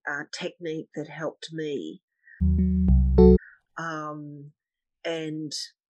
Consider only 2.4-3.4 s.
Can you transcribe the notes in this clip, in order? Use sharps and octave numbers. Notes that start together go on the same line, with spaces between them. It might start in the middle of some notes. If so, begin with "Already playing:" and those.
Already playing: D#2 F#3
F#3
C2
F#3 F#4 A4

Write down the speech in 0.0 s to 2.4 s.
uh, technique that helped me.